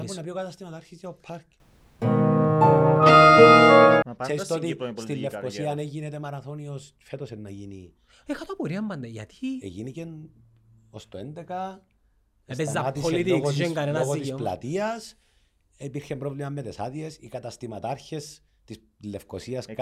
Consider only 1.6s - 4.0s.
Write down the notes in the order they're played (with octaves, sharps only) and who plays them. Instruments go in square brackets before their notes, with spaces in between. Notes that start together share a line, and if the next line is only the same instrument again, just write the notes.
[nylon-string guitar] G#2 B2 B3 [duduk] D#3
[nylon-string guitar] F#2 C3 A5
[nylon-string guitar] E2 [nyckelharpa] D#4 F5 [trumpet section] D#6
[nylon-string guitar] B2 A#3 A#4 [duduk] E3
[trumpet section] C#5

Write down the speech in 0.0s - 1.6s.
Να μπορεί να πει ο καταστηματάρχης για ο πάρκ.